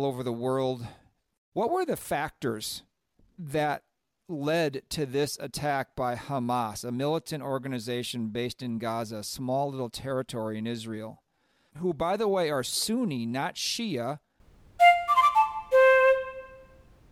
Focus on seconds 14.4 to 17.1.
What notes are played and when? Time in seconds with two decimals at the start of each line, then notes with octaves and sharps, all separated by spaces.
14.80 F5
15.08 D6
15.16 C6
15.23 D6
15.35 A5
15.72 C5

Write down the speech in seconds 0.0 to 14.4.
over the world. What were the factors that led to this attack by Hamas, a militant organization based in Gaza, a small little territory in Israel, who, by the way, are Sunni, not Shia,